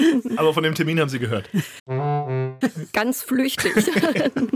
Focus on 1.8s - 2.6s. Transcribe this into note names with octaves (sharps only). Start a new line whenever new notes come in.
C3
D3
C3